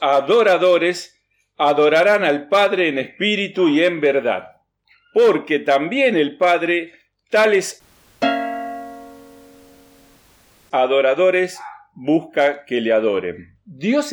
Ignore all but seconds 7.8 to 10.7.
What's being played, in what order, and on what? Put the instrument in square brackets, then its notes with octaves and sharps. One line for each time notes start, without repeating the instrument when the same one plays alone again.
[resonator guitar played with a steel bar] A#3 C#4 E5 F5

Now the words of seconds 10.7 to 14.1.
adoradores busca que le adoren. Dios